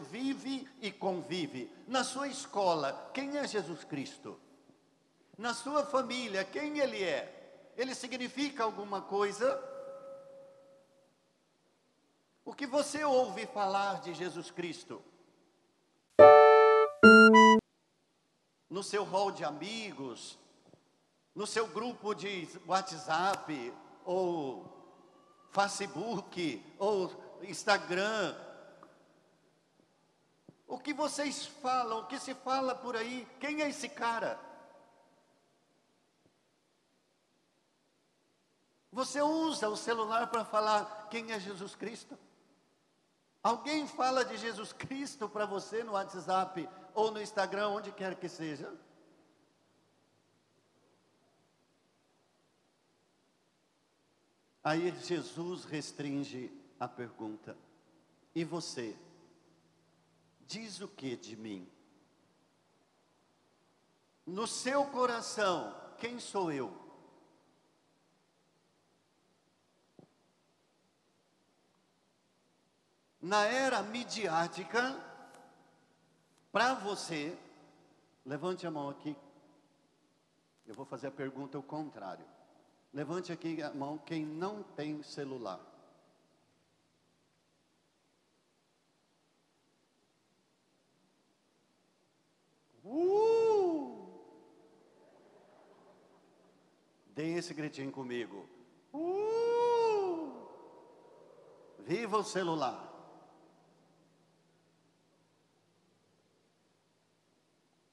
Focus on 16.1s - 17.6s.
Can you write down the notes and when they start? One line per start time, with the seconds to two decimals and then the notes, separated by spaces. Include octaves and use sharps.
16.19 A4 D5 F#5
17.03 A3 F6
17.33 B5